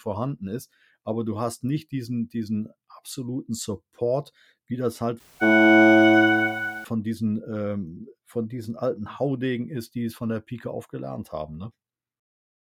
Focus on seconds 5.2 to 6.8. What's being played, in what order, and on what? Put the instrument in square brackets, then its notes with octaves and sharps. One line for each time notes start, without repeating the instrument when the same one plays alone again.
[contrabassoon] A2 [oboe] F#5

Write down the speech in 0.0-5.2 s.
vorhanden ist, aber du hast nicht diesen, diesen absoluten Support, wie das halt